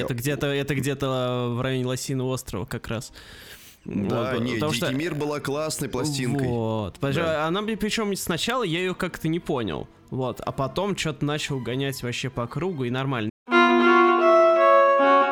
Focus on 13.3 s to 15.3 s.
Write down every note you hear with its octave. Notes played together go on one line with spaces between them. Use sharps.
B3 F4
F4 F#4
E5
C#5
C#4 F#4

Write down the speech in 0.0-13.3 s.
Это где-то это где-то в районе Лосиного острова как раз. Да, вот, не, Дикий что... мир была классной пластинкой. Вот. Да. Она мне причем сначала я ее как-то не понял. Вот, а потом что-то начал гонять вообще по кругу и нормально.